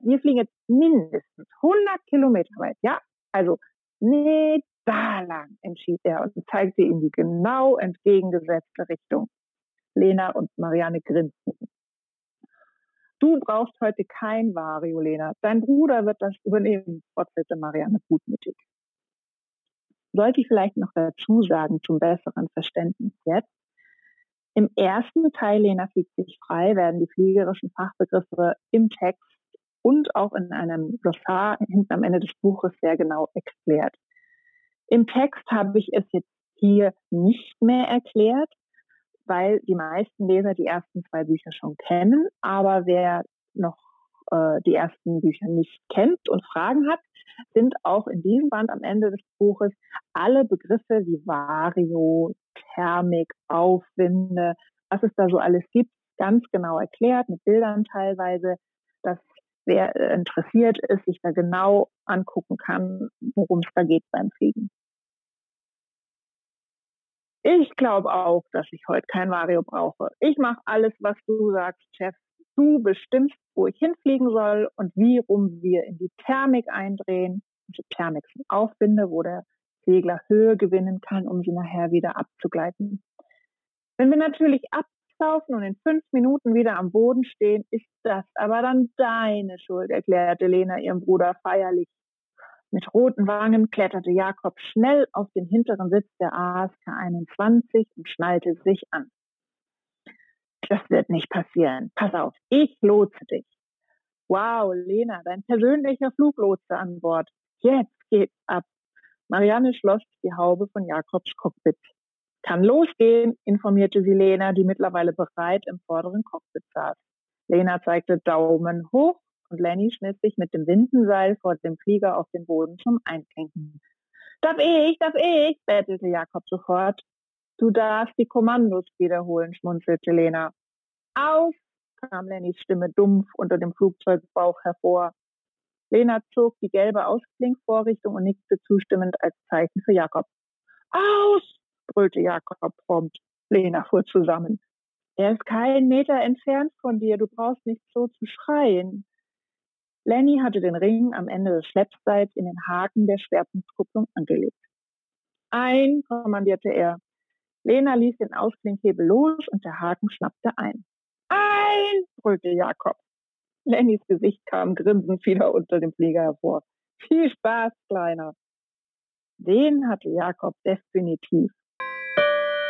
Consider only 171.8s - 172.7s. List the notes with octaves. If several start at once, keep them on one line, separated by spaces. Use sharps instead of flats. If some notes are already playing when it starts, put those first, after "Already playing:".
Already playing: C5 G#6 B6 D7
D5 F#6 A#6 D7 G7